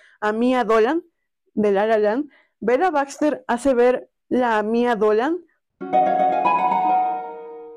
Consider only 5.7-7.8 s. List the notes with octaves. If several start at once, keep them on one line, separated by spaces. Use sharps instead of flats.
C#4 F#4
D#5 F#5
C#5 F5
D#5 F#5
F5 G#5
G#5 B5
F#5 A#5
F#5 A#5
D#4 A#4